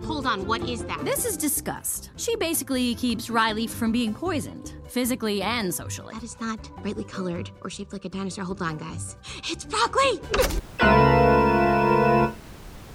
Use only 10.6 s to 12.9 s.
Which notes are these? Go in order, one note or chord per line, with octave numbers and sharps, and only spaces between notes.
C#2 A3 F4 A#4 B4 E7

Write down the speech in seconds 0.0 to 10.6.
Hold on, what is that? This is disgust. She basically keeps Riley from being poisoned, physically and socially. That is not brightly colored or shaped like a dinosaur. Hold on, guys. It's broccoli!